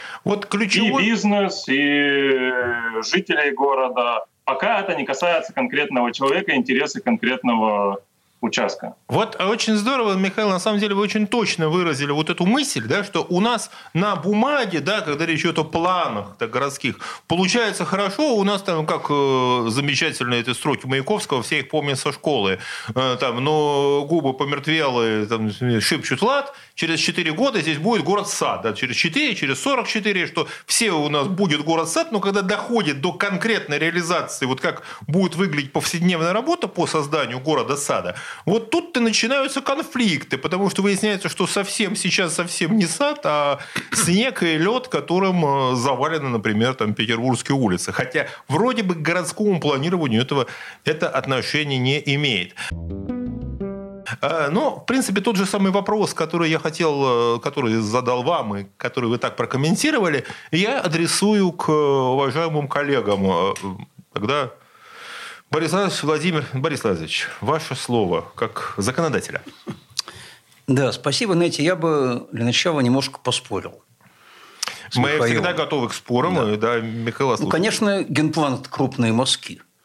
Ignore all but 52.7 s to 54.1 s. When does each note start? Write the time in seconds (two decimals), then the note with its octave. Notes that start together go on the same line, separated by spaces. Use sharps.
52.71 E2
52.90 G2
53.09 B3
53.26 A1
53.41 C2
53.60 G3